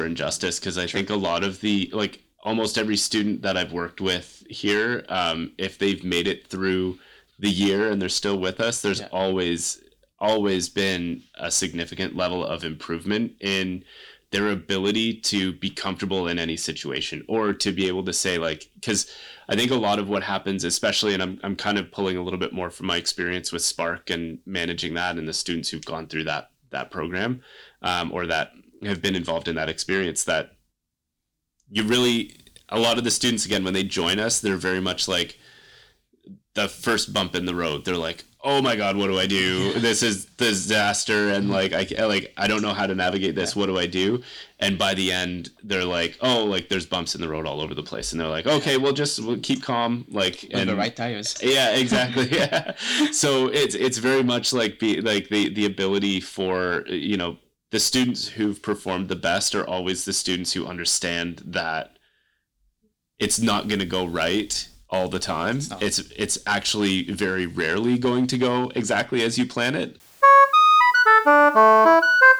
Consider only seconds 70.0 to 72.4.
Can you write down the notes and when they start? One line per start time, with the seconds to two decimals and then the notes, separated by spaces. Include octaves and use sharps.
70.23 C#5
70.53 D#6
70.81 B5
70.94 F#6
71.06 A4
71.26 D4
71.55 A3
71.85 E4
72.02 F#6
72.21 C5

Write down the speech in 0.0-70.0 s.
injustice because I think a lot of the like almost every student that I've worked with here, um, if they've made it through the year and they're still with us, there's Yeah. always always been a significant level of improvement in their ability to be comfortable in any situation or to be able to say like because i think a lot of what happens especially and I'm, I'm kind of pulling a little bit more from my experience with spark and managing that and the students who've gone through that that program um, or that have been involved in that experience that you really a lot of the students again when they join us they're very much like the first bump in the road. They're like oh my god what do i do? This is disaster. And mm-hmm. like i like i don't know how to navigate this. What do i do? And by the end they're like oh like there's bumps in the road all over the place. And they're like okay we'll just we'll keep calm. Like With the right tires. yeah exactly. Yeah. So it's it's very much like be like the the ability for you know the students who've performed the best are always the students who understand that it's not going to go right all the time. Not. it's it's actually very rarely going to go exactly as you plan it.